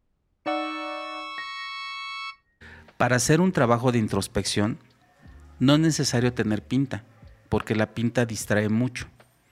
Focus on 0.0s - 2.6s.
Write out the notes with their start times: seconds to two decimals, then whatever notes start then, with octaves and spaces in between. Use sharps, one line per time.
0.46 D#4 D5 F#5 C#6 E6
1.38 A#6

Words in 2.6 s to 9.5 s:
para hacer un trabajo de introspección, no es necesario tener pinta, porque la pinta distrae mucho.